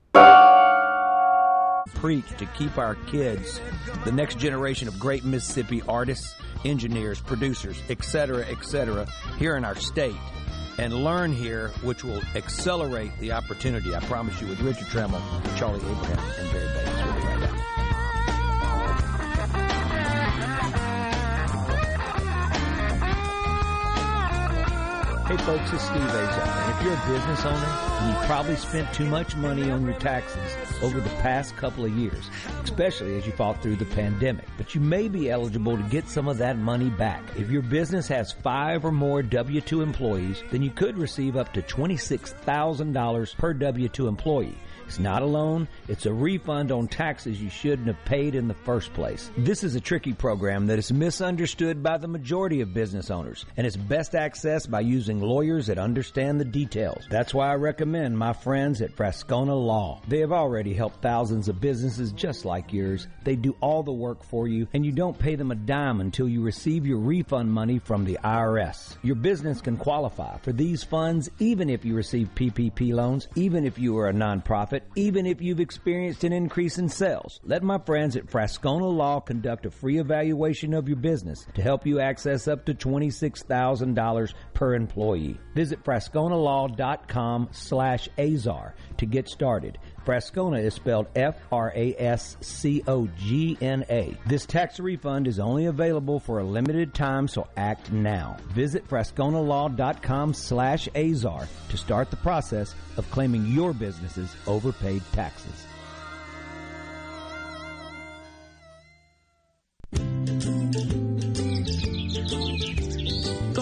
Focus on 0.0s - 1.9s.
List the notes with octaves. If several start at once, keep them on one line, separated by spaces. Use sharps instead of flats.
C#5 F5 F#5 D6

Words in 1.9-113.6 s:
preach to keep our kids, the next generation of great Mississippi artists, engineers, producers, etc., etc., here in our state and learn here, which will accelerate the opportunity. I promise you with Richard Tremmel, Charlie Abraham, and Barry Bates. We'll right. Hey folks, it's Steve Azar. If you're a business owner and you probably spent too much money on your taxes over the past couple of years, especially as you fought through the pandemic, but you may be eligible to get some of that money back. If your business has five or more W-2 employees, then you could receive up to $26,000 per W-2 employee. It's not a loan, it's a refund on taxes you shouldn't have paid in the first place. This is a tricky program that is misunderstood by the majority of business owners, and it's best accessed by using lawyers that understand the details. That's why I recommend my friends at Frascogna Law. They have already helped thousands of businesses just like yours. They do all the work for you, and you don't pay them a dime until you receive your refund money from the IRS. Your business can qualify for these funds even if you receive PPP loans, even if you are a nonprofit, even if you've experienced an increase in sales. Let my friends at Frascogna Law conduct a free evaluation of your business to help you access up to $26,000 per employee. Visit frascognalaw.com slash azar to get started. Frascogna is spelled F-R-A-S-C-O-G-N-A. This tax refund is only available for a limited time, so act now. Visit frascognalaw.com slash azar to start the process of claiming your business's overpaid taxes.